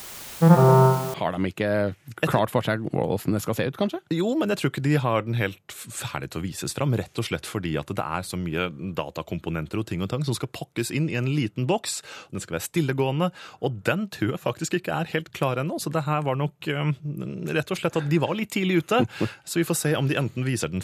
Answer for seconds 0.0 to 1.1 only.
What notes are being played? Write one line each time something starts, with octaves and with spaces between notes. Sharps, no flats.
E3
F3
C3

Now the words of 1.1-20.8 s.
Har de ikke klart for seg hvordan det skal se ut, kanskje? Jo, men jeg tror ikke de har den helt ferdig til å vises fram, rett og slett fordi at det er så mye datakomponenter og ting og tang som skal pakkes inn i en liten boks. Den skal være stillegående, og den tror jeg faktisk ikke er helt klar ennå. Så det her var nok eh, rett og slett at de var litt tidlig ute. Så vi får se om de enten viser den